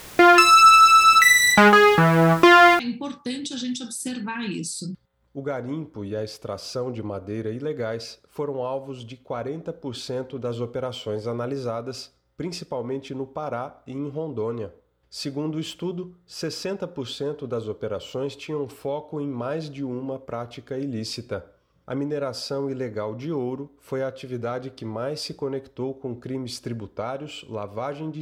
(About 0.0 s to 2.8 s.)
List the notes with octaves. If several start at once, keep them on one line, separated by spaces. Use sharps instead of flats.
F4
E6
B6
G#3
G#4
E3
F4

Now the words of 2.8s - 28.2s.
é importante a gente observar isso. O garimpo e a extração de madeira ilegais foram alvos de 40% das operações analisadas, principalmente no Pará e em Rondônia. Segundo o estudo, 60% das operações tinham foco em mais de uma prática ilícita. A mineração ilegal de ouro foi a atividade que mais se conectou com crimes tributários, lavagem de